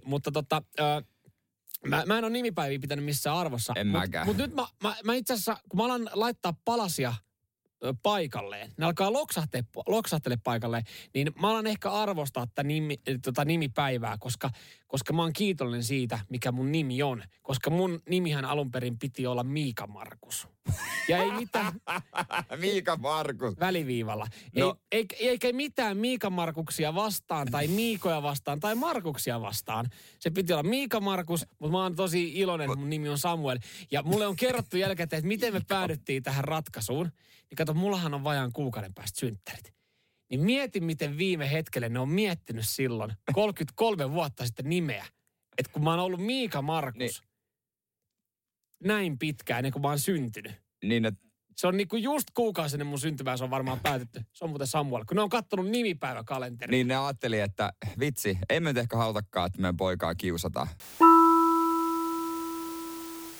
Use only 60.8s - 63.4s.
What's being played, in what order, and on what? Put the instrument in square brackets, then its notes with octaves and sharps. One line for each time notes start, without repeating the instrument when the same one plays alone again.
[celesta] E4 B5 E6